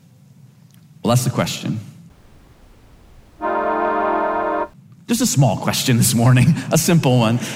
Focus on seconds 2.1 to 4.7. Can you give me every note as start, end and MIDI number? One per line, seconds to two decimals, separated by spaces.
3.41 4.63 55
3.41 4.63 57
3.41 4.63 63
3.41 4.63 65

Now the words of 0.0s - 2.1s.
Well, that's the question.